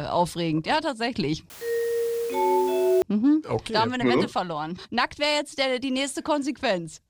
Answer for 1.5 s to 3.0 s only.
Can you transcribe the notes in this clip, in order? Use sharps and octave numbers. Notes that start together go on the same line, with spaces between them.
A#4
C4 F#4 C#5 A5
F#4 E5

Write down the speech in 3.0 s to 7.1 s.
Mhm. Okay. Da haben wir eine Ja. Wette verloren. Nackt wäre jetzt der, die nächste Konsequenz.